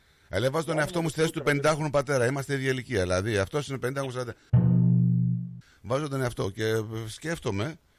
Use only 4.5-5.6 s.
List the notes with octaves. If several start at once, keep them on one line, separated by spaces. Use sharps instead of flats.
B2 F3